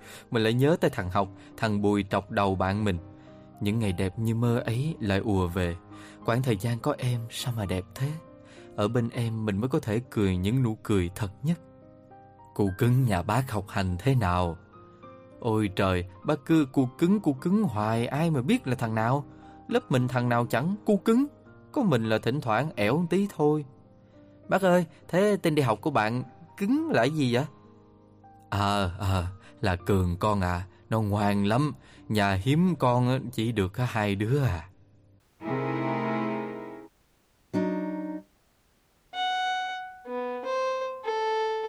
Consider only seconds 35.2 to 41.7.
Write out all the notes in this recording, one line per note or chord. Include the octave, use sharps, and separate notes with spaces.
C3 A3 D#4 E4 G#4 A#4
F#3 D4 D#4
F#5
B3
C5
A4